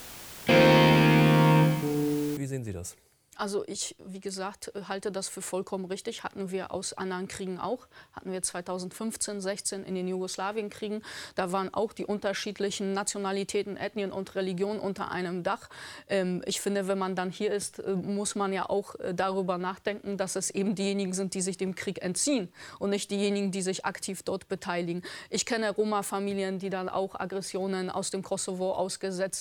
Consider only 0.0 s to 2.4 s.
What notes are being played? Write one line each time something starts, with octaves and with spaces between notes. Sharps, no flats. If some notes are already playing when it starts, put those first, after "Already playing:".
D#3 F3 A3 A#3 C4
D3